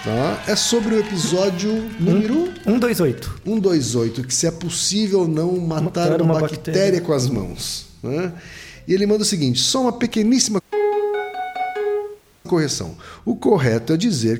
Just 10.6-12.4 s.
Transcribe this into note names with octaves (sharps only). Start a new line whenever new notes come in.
G#4
G#4
F#5
F#5
F#5
G#4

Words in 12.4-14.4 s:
correção. O correto é dizer